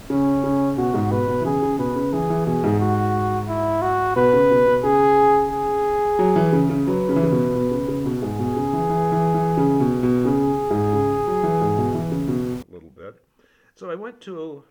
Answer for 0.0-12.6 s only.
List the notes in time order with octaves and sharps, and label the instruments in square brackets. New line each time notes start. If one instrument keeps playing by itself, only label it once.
[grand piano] C#3 [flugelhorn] C#4
[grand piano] C#3
[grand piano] B2 [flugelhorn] F#4
[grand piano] G#2
[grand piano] B2 [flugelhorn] B4
[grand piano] B2
E3
[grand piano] C#3 [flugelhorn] G#4
[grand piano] C#3
[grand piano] B2 [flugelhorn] B4
[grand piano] C#3
[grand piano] E3 [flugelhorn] G#4
[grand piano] E3
[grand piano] B2 [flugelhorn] G#4
[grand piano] G#2
[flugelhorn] F#4
E4
F#4
[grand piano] B2 [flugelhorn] B4
[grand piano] C#3
B2
B2
[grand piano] C#3 [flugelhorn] G#4
[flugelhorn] G#4
[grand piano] F#3
E3
C#3
C#3
[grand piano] F#3 [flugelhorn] B4
[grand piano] C#3
E3
C#3
B2
B2
C#3
C#3
B2
[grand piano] G#2 [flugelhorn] G#4
[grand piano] B2
C#3
E3
E3
E3
E3
C#3
B2
B2
[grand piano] C#3 [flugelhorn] G#4
[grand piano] G#2
C#3
F#3
E3
G#2
B2
E3
C#3
B2